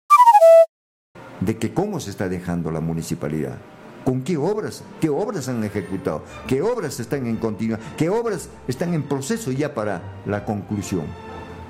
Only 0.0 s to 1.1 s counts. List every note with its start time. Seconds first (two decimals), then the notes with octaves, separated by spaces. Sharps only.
0.10 D6
0.18 B5
0.25 A#5
0.33 G#5
0.40 E5